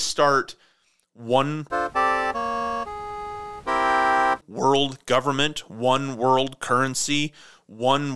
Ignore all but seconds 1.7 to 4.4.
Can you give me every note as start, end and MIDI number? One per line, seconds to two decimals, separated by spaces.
1.72 1.86 62
1.72 1.86 65
1.72 1.86 69
1.72 1.86 72
1.95 2.31 60
1.95 2.31 67
1.95 2.31 69
1.95 2.31 74
1.95 2.31 81
2.34 2.83 58
2.34 2.83 73
2.86 3.59 68
3.67 4.33 60
3.67 4.33 64
3.67 4.33 67
3.67 4.33 70
3.67 4.33 72
3.67 4.33 79